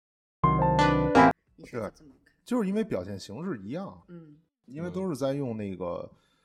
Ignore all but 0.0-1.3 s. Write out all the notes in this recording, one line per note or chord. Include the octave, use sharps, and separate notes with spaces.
C2 D#3 F#3 C6
C5 A5
D4 B4
A1 A#3 C4 E4 G#5 B5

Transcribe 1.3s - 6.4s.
你是怎么看？就是因为表现形式一样，嗯，因为都是在用那个